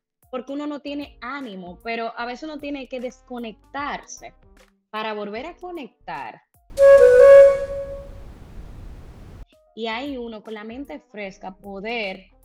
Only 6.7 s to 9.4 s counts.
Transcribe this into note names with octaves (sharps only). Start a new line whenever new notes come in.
C#5
B4
C#5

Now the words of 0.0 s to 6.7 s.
porque uno no tiene ánimo, pero a veces uno tiene que desconectarse para volver a conectar